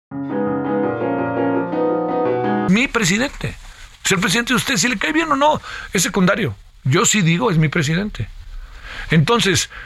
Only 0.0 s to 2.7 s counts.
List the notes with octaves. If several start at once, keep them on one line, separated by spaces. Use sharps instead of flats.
C#3
G#3 B3 D#4
C#3
G#3 B3 D#4
A#2
F3 A#3 C#4
A#2
F3 A#3 C#4
F3
B3 D#4
F3
B3 D#4
B2
G#3 D#4